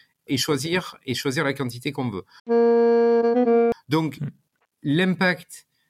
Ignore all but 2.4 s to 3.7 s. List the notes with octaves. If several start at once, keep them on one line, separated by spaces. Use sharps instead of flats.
A#3
A#3
B3
A#3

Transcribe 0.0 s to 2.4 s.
et choisir, et choisir la quantité qu'on veut.